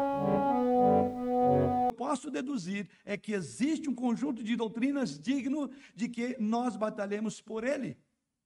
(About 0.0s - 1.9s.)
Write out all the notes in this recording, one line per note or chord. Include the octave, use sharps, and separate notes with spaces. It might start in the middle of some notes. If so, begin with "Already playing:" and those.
Already playing: C#4
E2 D3 G3
B3
F#2 D3 G3
B3
F#2 C#3 F#3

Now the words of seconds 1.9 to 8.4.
posso deduzir é que existe um conjunto de doutrinas digno de que nós batalhemos por ele